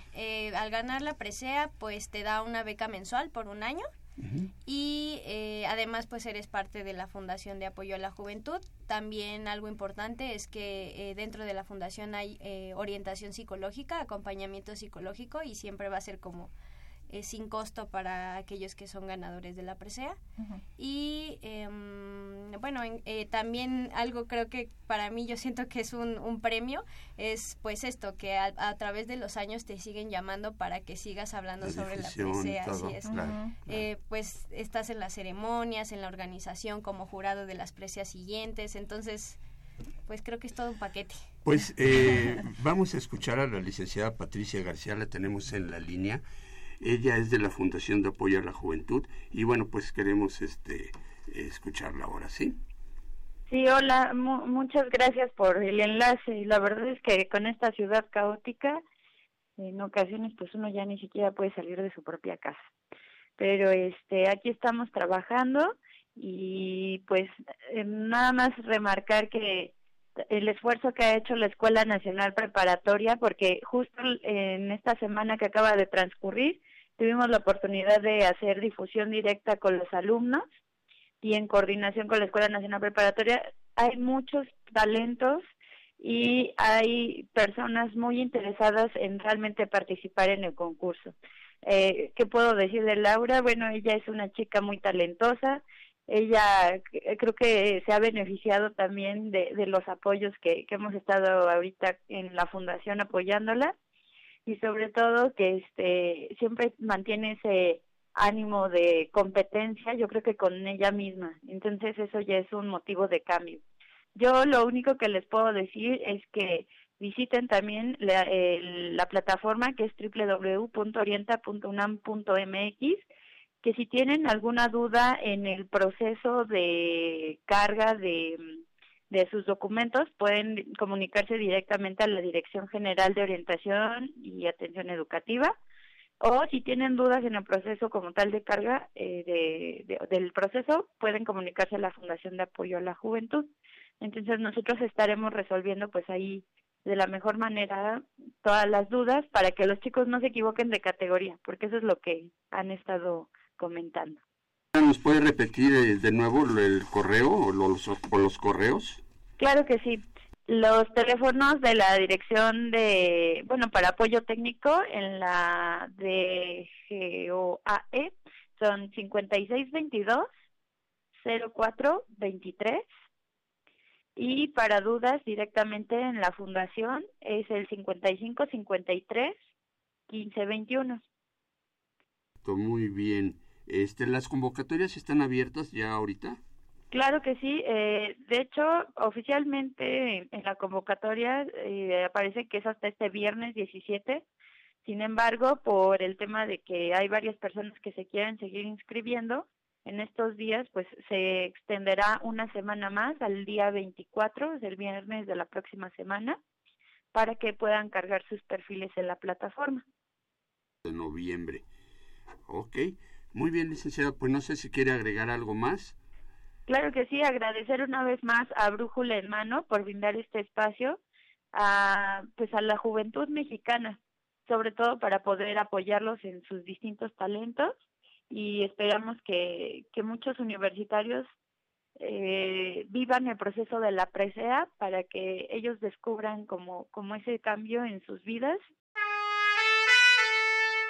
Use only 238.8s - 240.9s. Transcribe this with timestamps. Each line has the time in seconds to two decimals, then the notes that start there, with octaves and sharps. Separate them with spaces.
238.97 G#4
239.57 A4
239.87 B4
240.18 A4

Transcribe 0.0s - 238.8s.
eh, al ganar la presea, pues te da una beca mensual por un año. Y eh, además pues eres parte de la Fundación de Apoyo a la Juventud. También algo importante es que eh, dentro de la fundación hay eh, orientación psicológica, acompañamiento psicológico y siempre va a ser como eh, sin costo para aquellos que son ganadores de la presea. Y em, bueno, en- eh, también algo creo que para mí yo siento que es un, un premio, es pues esto, que a, a través de los años te siguen llamando para que sigas hablando La sobre la presea. todo, así es. claro, Eh, pues estás en las ceremonias, en la organización como jurado de las preseas siguientes, entonces pues creo que es todo un paquete. Pues eh, vamos a escuchar a la licenciada Patricia García, la tenemos en la línea. Ella es de la Fundación de Apoyo a la Juventud y bueno, pues queremos este escucharla ahora, ¿sí? Sí, hola, mu- muchas gracias por el enlace. La verdad es que con esta ciudad caótica, en ocasiones pues uno ya ni siquiera puede salir de su propia casa. Pero este, aquí estamos trabajando y pues eh, nada más remarcar que el esfuerzo que ha hecho la Escuela Nacional Preparatoria, porque justo en esta semana que acaba de transcurrir, tuvimos la oportunidad de hacer difusión directa con los alumnos y en coordinación con la Escuela Nacional Preparatoria hay muchos talentos y hay personas muy interesadas en realmente participar en el concurso. Eh, ¿Qué puedo decir de Laura? Bueno, ella es una chica muy talentosa, ella eh, creo que se ha beneficiado también de, de los apoyos que, que hemos estado ahorita en la fundación apoyándola y sobre todo que este siempre mantiene ese ánimo de competencia, yo creo que con ella misma. Entonces eso ya es un motivo de cambio. Yo lo único que les puedo decir es que visiten también la, el- la plataforma que es www.orienta.unam.mx, que si tienen alguna duda en el proceso de carga de, de sus documentos, pueden comunicarse directamente a la Dirección General de Orientación y Atención Educativa o si tienen dudas en el proceso como tal de carga eh, de, de- del proceso, pueden comunicarse a la Fundación de Apoyo a la Juventud. Entonces nosotros estaremos resolviendo pues ahí de la mejor manera todas las dudas para que los chicos no se equivoquen de categoría, porque eso es lo que han estado comentando. ¿Nos puede repetir eh, de nuevo el correo o los, o los correos? Claro que sí. Los teléfonos de la dirección de, bueno, para apoyo técnico en la de GOAE son 5622 0423 y para dudas directamente en la fundación es el 5553 1521. Muy bien. Este, ¿Las convocatorias están abiertas ya ahorita? Claro que sí. Eh, de hecho, oficialmente en la convocatoria eh, aparece que es hasta este viernes 17. Sin embargo, por el tema de que hay varias personas que se quieren seguir inscribiendo, en estos días pues se extenderá una semana más al día 24, es el viernes de la próxima semana, para que puedan cargar sus perfiles en la plataforma. De noviembre. Ok. Muy bien, licenciada. Pues no sé si quiere agregar algo más. Claro que sí, agradecer una vez más a Brújula en Mano por brindar este espacio a, pues a la juventud mexicana, sobre todo para poder apoyarlos en sus distintos talentos y esperamos que, que muchos universitarios eh, vivan el proceso de la presea para que ellos descubran como, como ese cambio en sus vidas